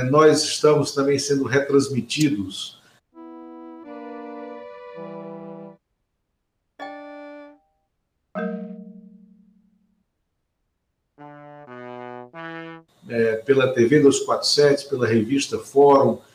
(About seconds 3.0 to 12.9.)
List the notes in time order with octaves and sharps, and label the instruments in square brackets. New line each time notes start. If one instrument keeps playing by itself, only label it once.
[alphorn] B3 [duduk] E4
[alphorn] A#3 [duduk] D4 [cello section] B4 D5
[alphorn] E3 [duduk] G3
[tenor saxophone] D4 [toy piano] D#5 G5
[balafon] F#3 G3 A3 A#4
[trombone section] D3
B2
E3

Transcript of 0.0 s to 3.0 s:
Nós estamos também sendo retransmitidos